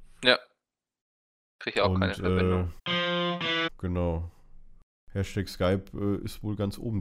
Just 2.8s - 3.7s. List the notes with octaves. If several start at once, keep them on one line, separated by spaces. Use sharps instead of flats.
F3
E3